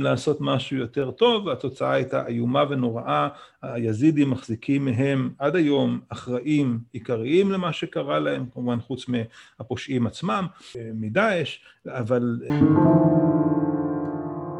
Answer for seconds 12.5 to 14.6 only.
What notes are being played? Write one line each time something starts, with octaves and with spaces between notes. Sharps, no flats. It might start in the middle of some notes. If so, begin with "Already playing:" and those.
Already playing: D3
D#3
F3
E3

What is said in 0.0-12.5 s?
לעשות משהו יותר טוב, והתוצאה הייתה איומה ונוראה, היזידים מחזיקים מהם עד היום אחראים עיקריים למה שקרה להם, כמובן חוץ מהפושעים עצמם, אה, מדאעש, אבל